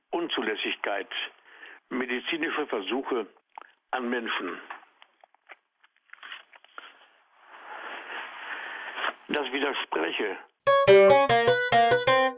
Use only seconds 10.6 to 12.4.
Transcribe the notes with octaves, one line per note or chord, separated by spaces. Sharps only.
C#5
G3
C#4
A#3
B4
A#3
B4
C4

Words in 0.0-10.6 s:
Unzulässigkeit medizinischer Versuche an Menschen. Das widerspreche